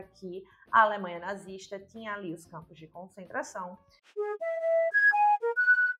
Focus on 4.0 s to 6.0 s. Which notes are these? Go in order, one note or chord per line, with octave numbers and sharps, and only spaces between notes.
G#4
E5
E5
G#6
G#5
A#4
F#6